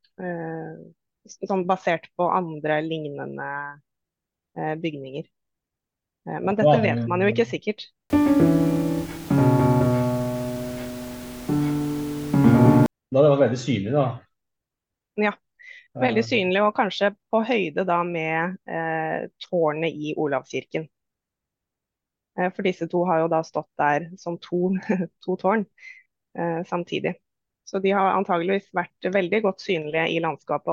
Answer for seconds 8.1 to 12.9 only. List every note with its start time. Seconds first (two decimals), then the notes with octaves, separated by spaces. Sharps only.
8.13 D4
8.26 C#4
8.40 E3
9.30 C#3
9.38 B2
9.59 B2
9.81 B2
11.49 D3
12.34 C#3
12.44 A#2
12.54 B2
12.65 D3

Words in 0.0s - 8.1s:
Uh, sånn basert på andre lignende uh, bygninger. men dette vet man jo ikke sikkert.